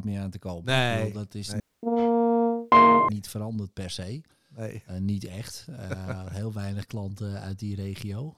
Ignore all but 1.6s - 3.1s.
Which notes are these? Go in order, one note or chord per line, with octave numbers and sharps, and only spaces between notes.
A#3
A#3 C6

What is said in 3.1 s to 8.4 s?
niet veranderd per se. nee. Eh, niet echt. Eh, heel weinig klanten uit die regio,